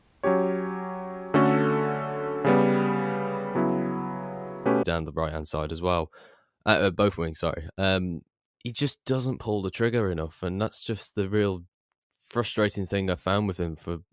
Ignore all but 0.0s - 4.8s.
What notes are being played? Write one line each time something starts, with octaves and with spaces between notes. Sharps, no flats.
F#3 C#4 G4 C#5
D3 A3 C#4 F#4 A4
C#3 G3 B3
C#3 F#3 B3 E4
B2 A3 C#4 G4 B4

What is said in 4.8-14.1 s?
down the right hand side as well, uh, uh, both wings. Sorry, um, he just doesn't pull the trigger enough, and that's just the real frustrating thing I found with him for